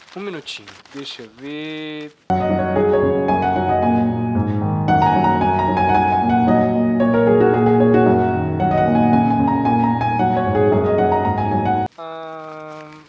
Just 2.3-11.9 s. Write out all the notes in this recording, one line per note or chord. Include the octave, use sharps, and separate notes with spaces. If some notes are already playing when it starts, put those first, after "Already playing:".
Already playing: F#2 F#3 F#5
D#5
F#3
C#5
F#3 G#4
C#5
C#3
F#2 G#5
F#5
F#3 F#5
D#5
A#2 G#5
A#2
G#2
D#3
F#2 F#5
A#5
G#5
F#3
A#5
F#2 G#5
A#5
F#3
G#5
F#5
F#3 G#5
G#5
A#2
F#5
F#3 D#5
A#2
A#2 C#5
A#4
F#3 G#4
F#4
A#2 G#4
G#4
A#2 C#5
F#4
F#2
D#3
F#3 F#5
D#5
F#5
A#2
G#5
C#3 G#5
G#5
C#3
A#5
A#2 G#5
A#5
A#2
G#5
F#3 F#5
C#5
G#2
G#4
F#2 G#4
D#5
F#3 F#5
A#5
G#2 A#5
G#5
F#3 G#5
F#5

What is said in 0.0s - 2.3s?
Um minutinho, deixa eu ver.